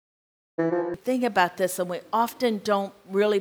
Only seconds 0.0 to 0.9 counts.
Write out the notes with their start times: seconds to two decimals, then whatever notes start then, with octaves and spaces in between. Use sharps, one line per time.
0.59 E3
0.72 F3